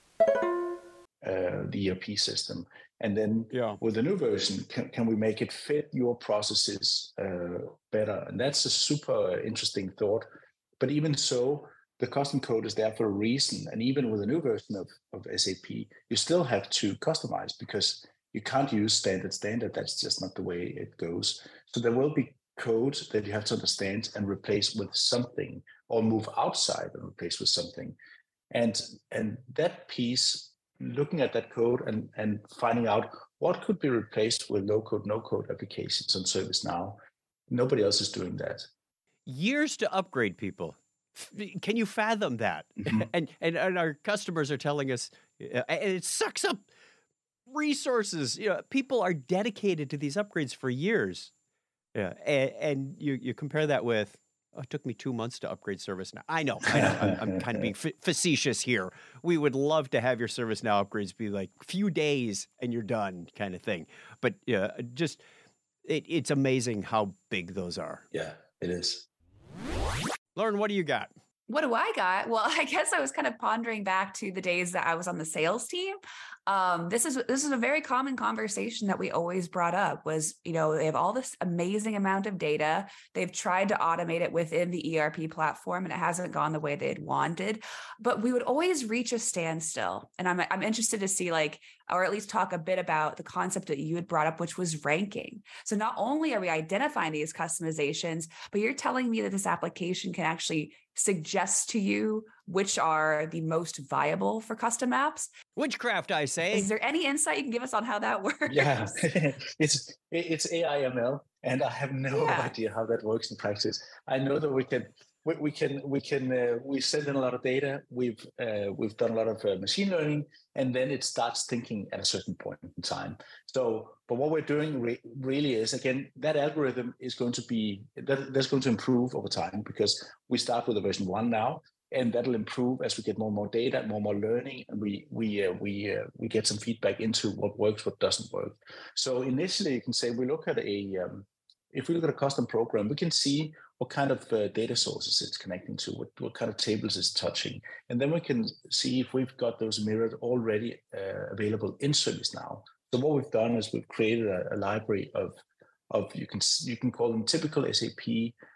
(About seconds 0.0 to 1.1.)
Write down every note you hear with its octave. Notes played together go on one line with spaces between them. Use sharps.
E5
C#5
B4
F4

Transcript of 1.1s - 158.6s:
uh, the ERP system. And then yeah. with the new version, can, can we make it fit your processes uh, better? And that's a super interesting thought. But even so, the custom code is there for a reason. And even with a new version of, of SAP, you still have to customize because you can't use standard standard. That's just not the way it goes. So there will be code that you have to understand and replace with something or move outside and replace with something. And and that piece looking at that code and, and finding out what could be replaced with low code, no code applications on ServiceNow. Nobody else is doing that. Years to upgrade people. Can you fathom that? Mm-hmm. and, and, and our customers are telling us, uh, and it sucks up resources. You know, people are dedicated to these upgrades for years. Yeah, and, and you you compare that with oh, it took me two months to upgrade ServiceNow. I know, I know I'm, I'm, kind of being f- facetious here. We would love to have your ServiceNow upgrades be like few days and you're done, kind of thing. But yeah, just it, it's amazing how big those are. Yeah, it is. Lauren, what do you got? What do I got? Well, I guess I was kind of pondering back to the days that I was on the sales team. Um, this is this is a very common conversation that we always brought up was, you know, they have all this amazing amount of data. They've tried to automate it within the ERP platform and it hasn't gone the way they'd wanted. But we would always reach a standstill. And I'm I'm interested to see like or at least talk a bit about the concept that you had brought up, which was ranking. So not only are we identifying these customizations, but you're telling me that this application can actually suggest to you which are the most viable for custom apps. Witchcraft, I say. Is there any insight you can give us on how that works? Yeah, it's it's AIML, and I have no yeah. idea how that works in practice. I know that we can we, we can we can uh, we send in a lot of data. We've uh, we've done a lot of uh, machine learning, and then it starts thinking at a certain point in time. So, but what we're doing re- really is again that algorithm is going to be that, that's going to improve over time because we start with a version one now, and that'll improve as we get more and more data, more and more learning, and we we uh, we uh, we get some feedback into what works, what doesn't work. So initially, you can say we look at a um, if we look at a custom program, we can see what kind of uh, data sources it's connecting to, what, what kind of tables it's touching. And then we can see if we've got those mirrored already uh, available in ServiceNow. So what we've done is we've created a, a library of, of you can you can call them typical SAP